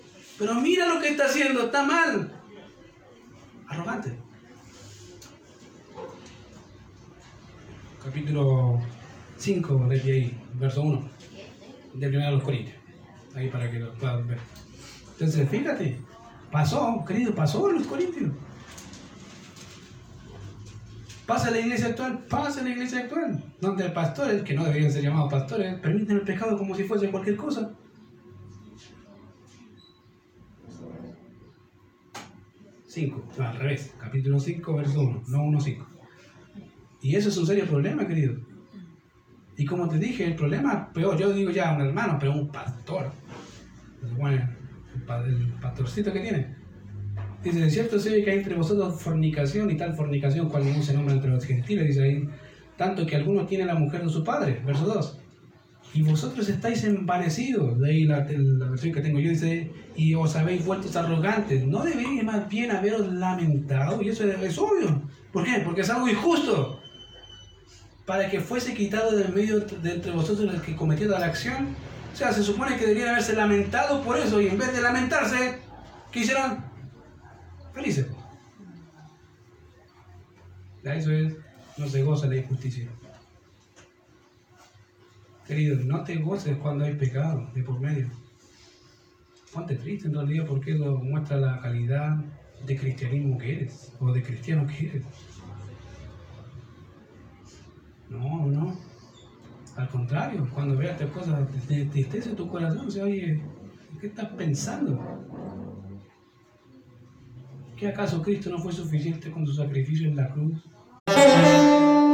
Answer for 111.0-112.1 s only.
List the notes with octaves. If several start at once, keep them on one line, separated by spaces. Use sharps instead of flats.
G3
C#4
C4
E3
D4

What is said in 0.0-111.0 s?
Pero mira lo que está haciendo, está mal. Arrogante. Capítulo 5, de ahí, verso 1, de primera de los Corintios. Ahí para que lo puedan ver. Entonces, fíjate, pasó, querido, pasó en los Corintios. Pasa la iglesia actual, pasa la iglesia actual, donde pastores, que no deberían ser llamados pastores, permiten el pecado como si fuese cualquier cosa. Cinco, al revés, capítulo 5, verso 1, no 1, 5. Y eso es un serio problema, querido. Y como te dije, el problema peor, yo digo ya un hermano, pero un pastor. el, pastorcito que tiene. Dice, es cierto se que hay entre vosotros fornicación y tal fornicación cual no se nombra entre los gentiles, dice ahí, tanto que alguno tiene la mujer de su padre, verso 2. Y vosotros estáis envanecidos, de ahí la, versión que tengo yo dice, y os habéis vuelto arrogantes. ¿No debéis más bien haberos lamentado? Y eso es, es obvio. ¿Por qué? Porque es algo injusto para que fuese quitado del medio de entre vosotros el que cometió la acción. O sea, se supone que deberían haberse lamentado por eso y en vez de lamentarse, ¿qué hicieron? Felices. Eso es, no se goza la injusticia. Querido, no te goces cuando hay pecado de por medio. Ponte triste en realidad porque eso muestra la calidad de cristianismo que eres o de cristiano que eres. No, no. Al contrario, cuando veas estas cosas, te tristeza tu corazón, o oye, ¿qué estás pensando? ¿Qué acaso Cristo no fue suficiente con su sacrificio en la cruz?